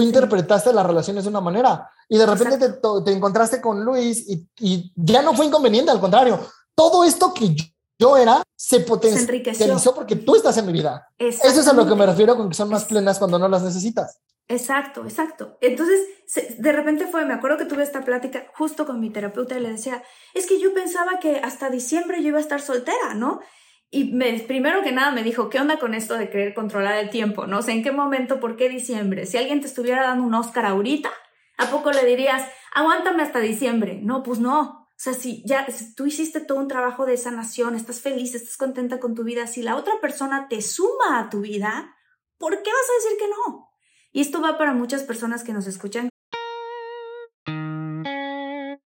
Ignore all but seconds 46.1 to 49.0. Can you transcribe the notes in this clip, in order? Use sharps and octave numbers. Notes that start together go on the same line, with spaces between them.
A#4
D#3
C#4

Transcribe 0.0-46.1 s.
interpretaste las relaciones de una manera y de repente te, te, encontraste con Luis y, y, ya no fue inconveniente, al contrario, todo esto que yo, era se potencializó porque tú estás en mi vida. Eso es a lo que me refiero con que son más plenas cuando no las necesitas. Exacto, exacto. Entonces, de repente fue, me acuerdo que tuve esta plática justo con mi terapeuta y le decía, es que yo pensaba que hasta diciembre yo iba a estar soltera, ¿no? Y me, primero que nada me dijo, ¿qué onda con esto de querer controlar el tiempo? ¿No? Sea, ¿en qué momento? ¿Por qué diciembre? Si alguien te estuviera dando un Oscar ahorita, ¿a poco le dirías, aguántame hasta diciembre? No, pues no. O sea, si ya si tú hiciste todo un trabajo de sanación, estás feliz, estás contenta con tu vida, si la otra persona te suma a tu vida, ¿por qué vas a decir que no? Y esto va para muchas personas que nos escuchan